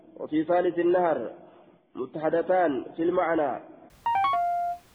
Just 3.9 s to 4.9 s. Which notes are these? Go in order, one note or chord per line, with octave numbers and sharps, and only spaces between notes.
A#5
G5
C#6
F5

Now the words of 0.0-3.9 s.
وفي ثالث النهر متحدتان في المعنى.